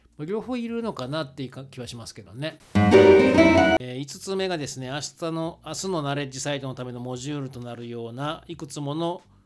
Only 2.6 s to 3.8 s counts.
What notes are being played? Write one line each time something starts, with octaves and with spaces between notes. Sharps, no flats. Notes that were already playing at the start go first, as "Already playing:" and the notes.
G#2
D#4 F#4 G4 A#4 B4 D5
C4
D#4 E4
F#5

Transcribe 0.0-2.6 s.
両方いるのかなっていう気はしますけどね。